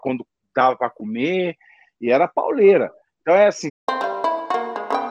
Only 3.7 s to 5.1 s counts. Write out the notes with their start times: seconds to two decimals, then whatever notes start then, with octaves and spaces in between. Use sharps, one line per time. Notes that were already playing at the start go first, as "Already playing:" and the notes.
3.88 C4
4.01 G3 F5
4.24 E4
4.50 A#3 F#4
4.76 G#3
4.90 C#3 B3 G5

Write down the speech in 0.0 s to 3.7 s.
quando dava para comer e era pauleira. Então é assim,